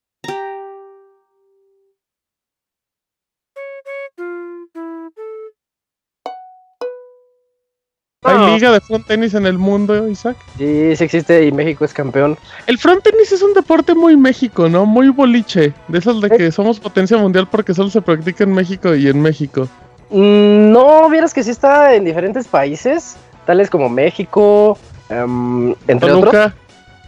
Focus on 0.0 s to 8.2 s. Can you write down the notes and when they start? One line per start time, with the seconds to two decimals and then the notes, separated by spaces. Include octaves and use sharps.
0.24 G4 A#5
3.56 C#5
3.85 C#5
4.18 F4
4.75 E4
5.17 A4
6.26 F#5
6.81 B4